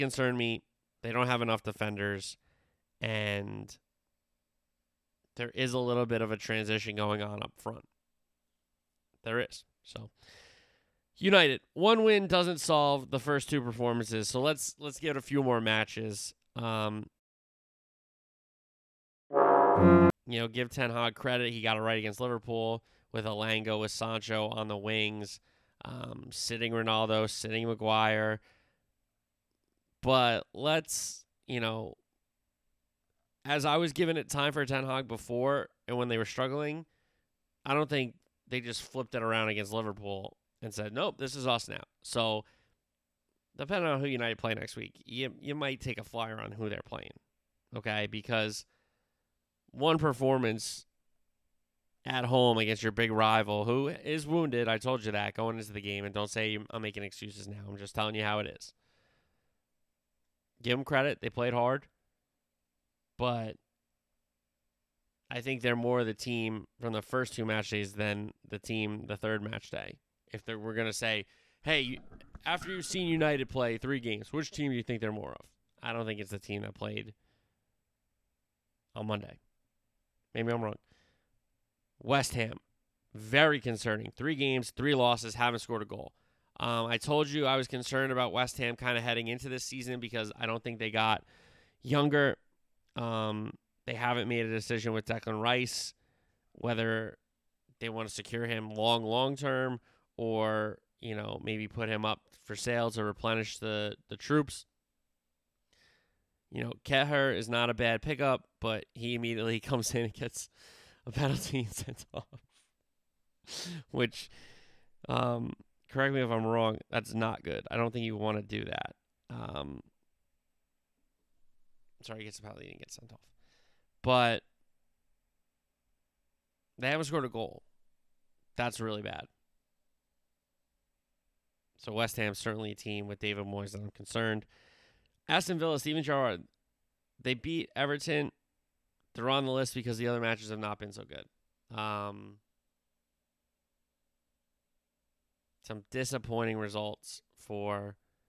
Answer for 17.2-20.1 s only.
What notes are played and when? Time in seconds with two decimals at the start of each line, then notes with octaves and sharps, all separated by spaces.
19.34 C#2 G2 C#3
19.75 F#2 F3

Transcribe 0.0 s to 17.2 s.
concern me. They don't have enough defenders, and there is a little bit of a transition going on up front. There is. So United, one win doesn't solve the first two performances. So let's let's give it a few more matches. Um,